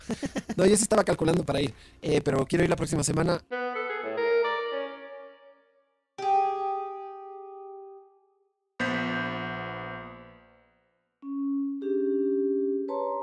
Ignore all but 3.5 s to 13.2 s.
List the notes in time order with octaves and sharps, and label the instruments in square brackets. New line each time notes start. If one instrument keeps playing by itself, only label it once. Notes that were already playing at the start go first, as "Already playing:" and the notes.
[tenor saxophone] B3
A4
G#4
A2
A#4
D5
C#4
[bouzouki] G4 G#4
[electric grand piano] A#1 B3 C5 G6 A6 B6
[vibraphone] C#4
C#4 D4 G4 G#4
B4 C#5 A5 A#5 C6